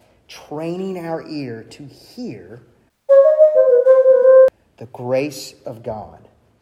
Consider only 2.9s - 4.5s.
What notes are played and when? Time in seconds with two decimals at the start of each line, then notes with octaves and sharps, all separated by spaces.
3.09 C#5
3.24 D#5
3.39 D#5
3.55 C5
3.70 B4
3.85 C5
4.01 C5
4.12 B4
4.23 C5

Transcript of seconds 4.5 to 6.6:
the grace of God.